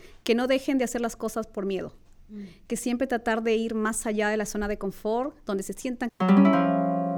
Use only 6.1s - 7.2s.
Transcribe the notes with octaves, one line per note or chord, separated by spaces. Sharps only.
F#3
G3
C#4
E4
F3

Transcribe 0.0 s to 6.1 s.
que no dejen de hacer las cosas por miedo. Mm. Que siempre tratar de ir más allá de la zona de confort, donde se sientan